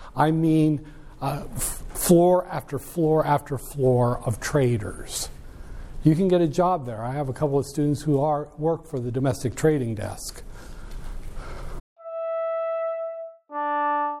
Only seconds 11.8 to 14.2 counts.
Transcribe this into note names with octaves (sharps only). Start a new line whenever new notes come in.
E5
D4